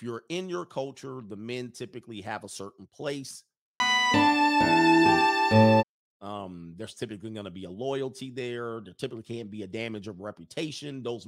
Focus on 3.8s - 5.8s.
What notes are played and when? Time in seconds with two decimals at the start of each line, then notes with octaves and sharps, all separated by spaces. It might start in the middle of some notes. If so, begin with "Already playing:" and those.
Already playing: B3 B5
4.14 D4 A5
4.60 E2
5.06 G4
5.51 A2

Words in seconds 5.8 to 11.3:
Um, there's typically going to be a loyalty there. There typically can't be a damage of reputation. Those